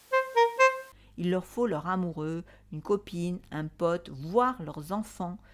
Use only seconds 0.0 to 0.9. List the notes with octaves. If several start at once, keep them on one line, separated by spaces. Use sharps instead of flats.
C5
A#4
C5